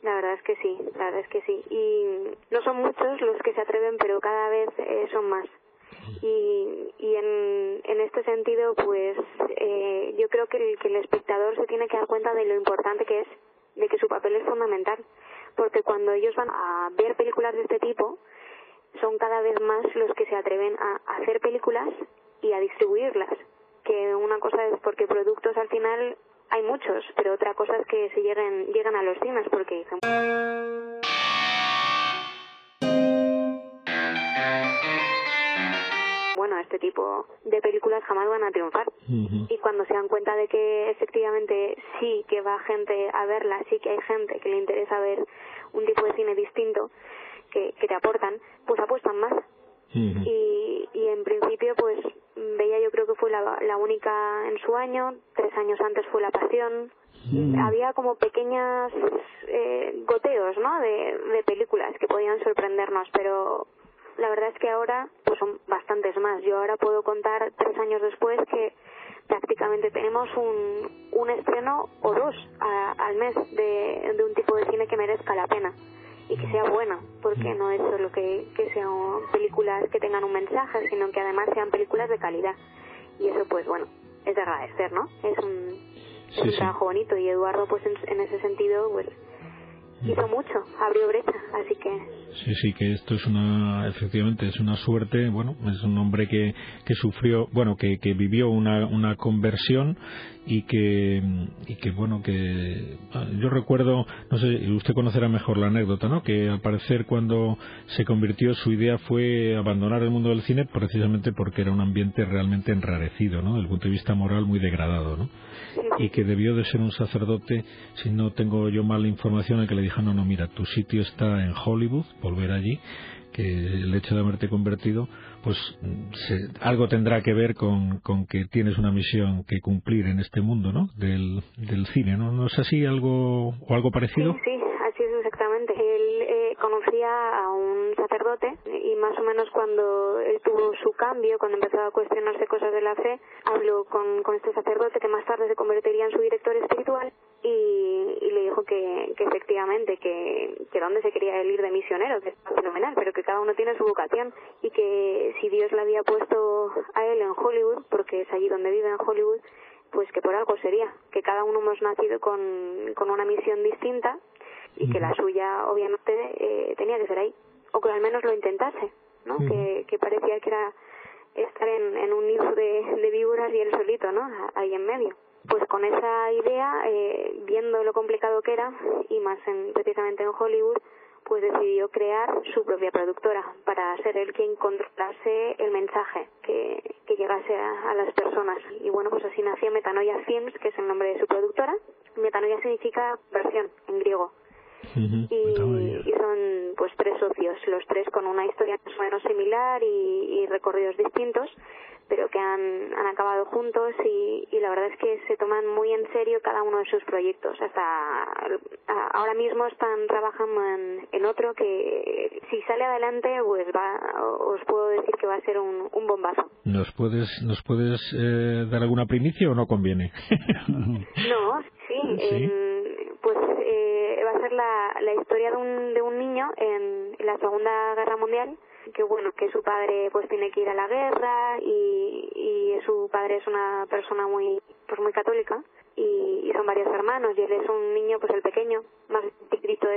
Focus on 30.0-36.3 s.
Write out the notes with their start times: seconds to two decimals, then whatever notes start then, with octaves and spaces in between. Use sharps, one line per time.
30.03 A#3
31.04 F#4 D5
32.82 C4 C5 D#5
33.88 E2
34.17 G5
34.36 C3
34.64 D5
34.83 D#3
34.99 C5
35.26 D4
35.56 F#2
35.74 A#4
35.92 G4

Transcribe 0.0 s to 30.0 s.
La verdad es que sí, la verdad es que sí. Y no son muchos los que se atreven, pero cada vez eh, son más. Y, y en, en este sentido, pues eh, yo creo que el, que el espectador se tiene que dar cuenta de lo importante que es, de que su papel es fundamental. Porque cuando ellos van a ver películas de este tipo, son cada vez más los que se atreven a hacer películas y a distribuirlas. Que una cosa es porque productos al final hay muchos, pero otra cosa es que se lleguen, llegan a los cines porque dicen,